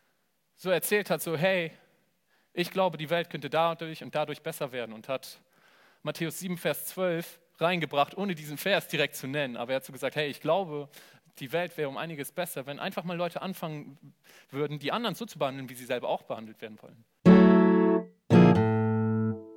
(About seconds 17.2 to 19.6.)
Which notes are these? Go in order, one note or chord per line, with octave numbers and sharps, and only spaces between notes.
F#3 A3 E4 A4
A#2 D3 F3 A#3 E4 G#4
A2